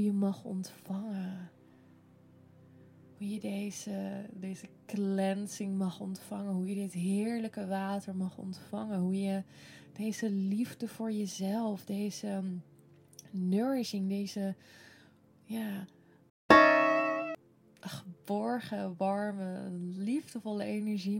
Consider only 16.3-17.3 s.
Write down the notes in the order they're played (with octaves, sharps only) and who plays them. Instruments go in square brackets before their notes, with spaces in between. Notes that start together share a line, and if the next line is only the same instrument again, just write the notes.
[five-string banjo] C#4 A5 [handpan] D#4 D#5 [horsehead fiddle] E5 [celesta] C#6 A#6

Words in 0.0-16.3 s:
je mag ontvangen. Hoe je deze, deze cleansing mag ontvangen. Hoe je dit heerlijke water mag ontvangen. Hoe je deze liefde voor jezelf, deze nourishing, deze ja,